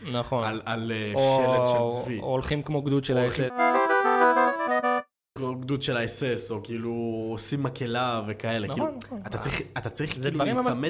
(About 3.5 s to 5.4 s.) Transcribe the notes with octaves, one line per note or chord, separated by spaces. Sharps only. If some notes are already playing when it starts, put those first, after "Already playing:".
Already playing: B3
E4 F5
G4 C5
G4 B4
B3 A4
E4 B4
B3 C5
C#5
E4
D5
B3 D#5
B3 D5